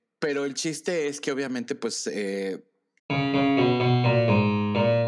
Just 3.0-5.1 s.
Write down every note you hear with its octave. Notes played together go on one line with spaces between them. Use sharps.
C#3
C#3
B2
B2
A#2
G#2
A#2